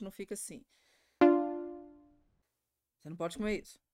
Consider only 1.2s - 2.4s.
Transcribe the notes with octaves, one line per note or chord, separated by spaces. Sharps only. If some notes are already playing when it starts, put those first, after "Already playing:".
D4 F4